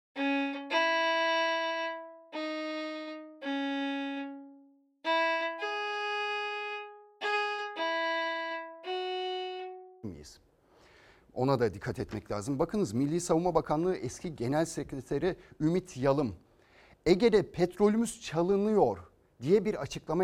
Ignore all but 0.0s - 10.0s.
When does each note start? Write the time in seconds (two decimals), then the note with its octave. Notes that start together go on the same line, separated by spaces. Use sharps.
0.16 C#4
0.71 E4
2.33 D#4
3.42 C#4
5.04 E4
5.59 G#4
7.22 G#4
7.76 E4
8.84 F#4